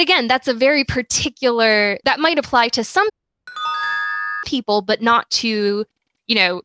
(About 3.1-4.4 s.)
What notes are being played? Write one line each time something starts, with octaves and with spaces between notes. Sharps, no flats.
F#6
D#6
A#5
G#6
A6